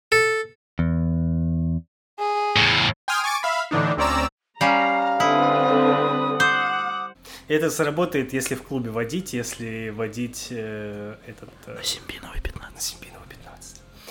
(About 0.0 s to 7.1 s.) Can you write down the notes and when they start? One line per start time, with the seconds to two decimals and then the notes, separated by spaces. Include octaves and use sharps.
0.12 A4
0.79 E2
2.19 G#4
2.56 E2 A2
3.08 G5 G#5 C6 D#6 F6
3.24 G#5 C#6 D6 A6 D7
3.43 E5 F5 B5
3.71 A2 D3 E3 D4 D#4
3.97 D2 C4 C#4 D5 A#5 E6
4.61 G3 C#4 F5 A#5 C7
5.20 D3 C4 E4 B4 D#6
6.40 C5 F#5 D6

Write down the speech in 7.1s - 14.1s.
Это сработает, если в клубе водить, если водить э, этот... э, Симпиновый 15. на Симпинова 15.